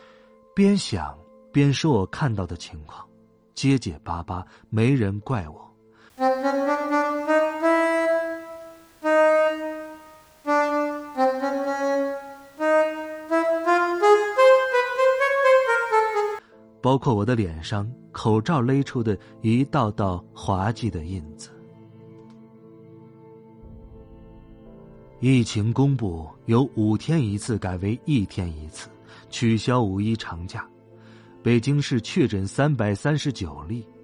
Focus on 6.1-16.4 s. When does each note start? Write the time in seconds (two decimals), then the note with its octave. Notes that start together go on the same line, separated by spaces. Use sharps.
6.20 C4
6.43 C#4
6.67 D4
6.91 D4
7.27 D#4
7.62 E4
9.04 D#4
10.47 D4
11.17 C4
11.42 C#4
11.66 C#4
12.60 D#4
13.31 E4
13.66 F4
14.02 G#4
14.38 C5
14.73 B4
14.97 C5
15.20 C#5
15.44 C5
15.68 A#4
15.92 A4
16.14 G#4